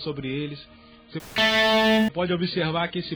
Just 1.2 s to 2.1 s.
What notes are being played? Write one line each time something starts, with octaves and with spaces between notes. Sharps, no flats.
A3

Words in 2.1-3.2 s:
pode observar que esse